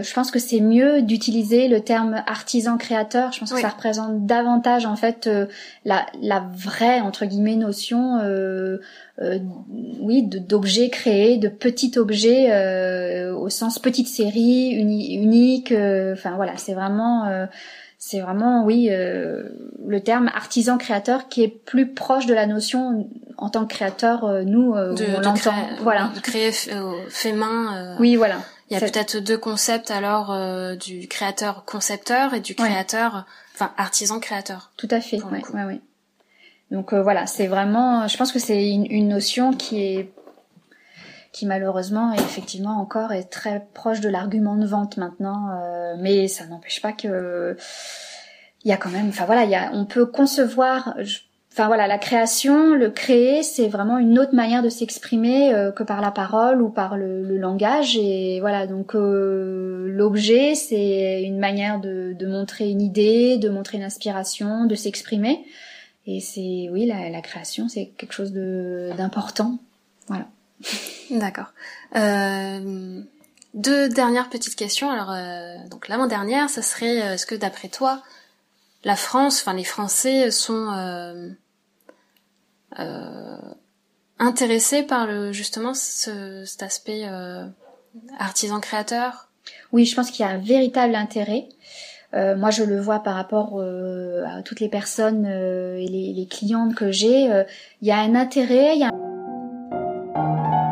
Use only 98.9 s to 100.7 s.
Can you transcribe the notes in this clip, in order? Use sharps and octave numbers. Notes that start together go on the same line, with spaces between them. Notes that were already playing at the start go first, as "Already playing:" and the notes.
Already playing: F#3 F5 G5
B3
F#3 D#5 F5
D#3 F5 G5
G#5
A5
F#5 G#5